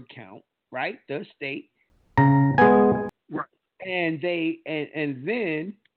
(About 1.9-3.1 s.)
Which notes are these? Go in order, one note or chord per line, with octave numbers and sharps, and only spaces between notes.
C#3 A#5
G#3 B3 G#5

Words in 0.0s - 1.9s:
account, right? The state.